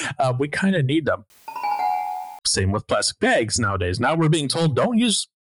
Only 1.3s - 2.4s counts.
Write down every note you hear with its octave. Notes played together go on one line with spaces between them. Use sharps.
A5
B5
G#5
A5
F#5